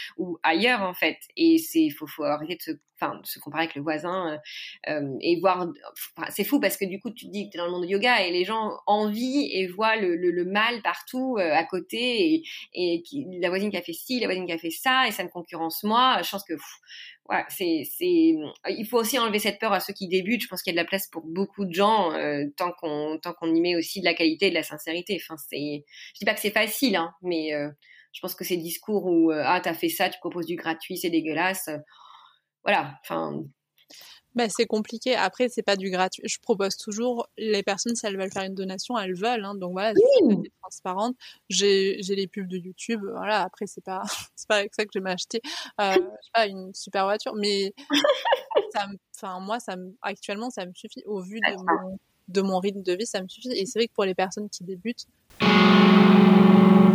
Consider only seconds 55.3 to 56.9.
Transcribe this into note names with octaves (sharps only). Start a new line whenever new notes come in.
F#3 G#3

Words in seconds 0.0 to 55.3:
ou ailleurs en fait. Et c'est faut faut arrêter de se enfin se comparer avec le voisin euh, et voir c'est fou parce que du coup tu te dis que tu es dans le monde du yoga et les gens envient et voient le, le, le mal partout à côté et, et qui, la voisine qui a fait ci, la voisine qui a fait ça, et ça me concurrence moi. Je pense que ouais, c'est, c'est, il faut aussi enlever cette peur à ceux qui débutent. Je pense qu'il y a de la place pour beaucoup de gens euh, tant qu'on tant qu'on y met aussi de la qualité et de la sincérité. Enfin, c'est, je dis pas que c'est facile, hein, mais euh, je pense que ces discours où euh, ah t'as fait ça, tu proposes du gratuit, c'est dégueulasse. Voilà, enfin ben, c'est compliqué. Après, c'est pas du gratuit. Je propose toujours les personnes si elles veulent faire une donation, elles veulent. Hein. Donc voilà, c'est transparente. J'ai j'ai les pubs de YouTube. Voilà. Après, c'est pas c'est pas avec ça que je vais m'acheter euh, pas une super voiture, mais ça enfin moi ça me actuellement ça me suffit au vu de mon de mon rythme de vie, ça me suffit. Et c'est vrai que pour les personnes qui débutent,